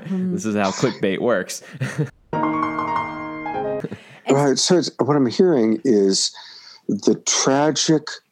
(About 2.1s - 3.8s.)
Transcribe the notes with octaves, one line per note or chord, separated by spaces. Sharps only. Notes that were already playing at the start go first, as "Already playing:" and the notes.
D#3 A#3 D#4 A#5
C6
C#6
C6
C6
A#5
C6
G#5
C#3 G#3 C4 G5
D#5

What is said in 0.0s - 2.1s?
Mm-hmm. This is how clickbait works.